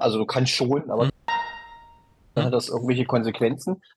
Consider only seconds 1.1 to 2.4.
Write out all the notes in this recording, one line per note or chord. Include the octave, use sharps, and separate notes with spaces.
A#5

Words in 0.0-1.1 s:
Also du kannst schon, aber mhm.